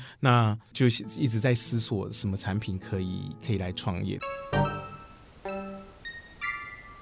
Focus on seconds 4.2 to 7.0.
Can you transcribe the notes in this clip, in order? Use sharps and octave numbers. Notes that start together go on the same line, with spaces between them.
C#5 E6
G#1 G2 D3 G4 G5 A#5
E6
G3 E6
A#6
D6 F6 A6 B6 C7